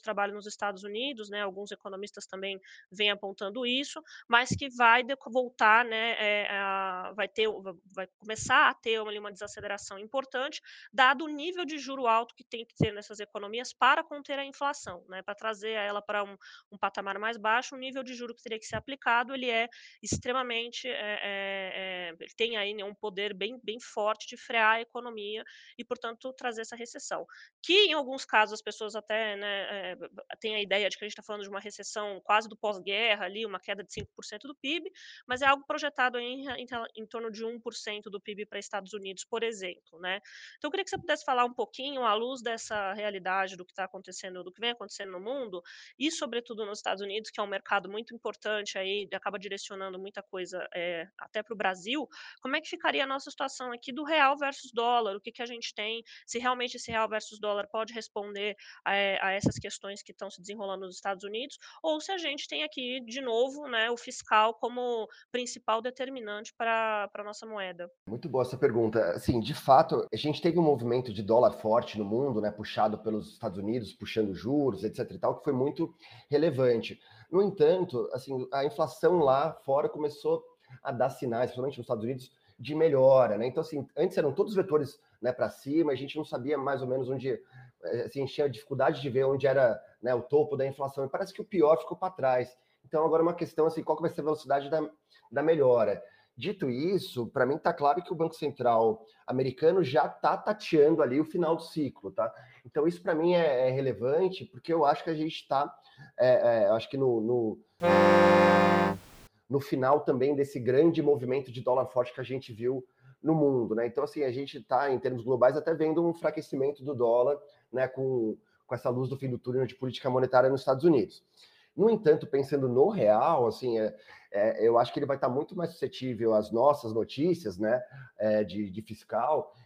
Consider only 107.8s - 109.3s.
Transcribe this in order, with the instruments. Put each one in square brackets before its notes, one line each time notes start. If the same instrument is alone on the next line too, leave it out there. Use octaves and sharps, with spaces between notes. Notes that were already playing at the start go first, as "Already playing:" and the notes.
[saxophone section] G2 F3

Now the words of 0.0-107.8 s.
de trabalho nos Estados Unidos, né, alguns economistas também vêm apontando isso, mas que vai voltar, né, é, a, vai ter, vai começar a ter uma, uma desaceleração importante, dado o nível de juro alto que tem que ter nessas economias para conter a inflação, né, para trazer ela para um, um, patamar mais baixo, o nível de juro que teria que ser aplicado, ele é extremamente, é, é, ele tem aí né, um poder bem, bem forte de frear a economia e, portanto, trazer essa recessão. Que, em alguns casos, as pessoas até né, é, têm a ideia de que a gente está falando de uma recessão quase do pós-guerra ali, uma queda de 5% do PIB, mas é algo projetado em, em, em torno de 1% do PIB para Estados Unidos, por exemplo, né? Então eu queria que você pudesse falar um pouquinho à luz dessa realidade do que está acontecendo, do que vem acontecendo no mundo e sobretudo nos Estados Unidos, que é um mercado muito importante aí, acaba direcionando muita coisa é, até para o Brasil. Como é que ficaria a nossa situação aqui do real versus dólar? O que que a gente tem? Se realmente esse real versus dólar pode responder a, eh, a essas questões que estão se desenrolando nos Estados Unidos? Ou se a gente tem aqui de novo, né, o fiscal como principal determinante para a nossa moeda? Muito boa essa pergunta. Assim, de fato, a gente teve um movimento de dólar forte no mundo, né, puxado pelos Estados Unidos, puxando juros, etc e tal, que foi muito relevante. No entanto, assim, a inflação lá fora começou a dar sinais, principalmente nos Estados Unidos, de melhora, né? Então, assim, antes eram todos vetores né, para cima, a gente não sabia mais ou menos onde, eh, assim, tinha dificuldade de ver onde era né, o topo da inflação, e parece que o pior ficou para trás. Então, agora é uma questão, assim, qual que vai ser a velocidade da, da melhora? Dito isso, para mim está claro que o Banco Central americano já está tateando ali o final do ciclo, tá? Então isso para mim é, é, relevante porque eu acho que a gente está, é, é, acho que no, no,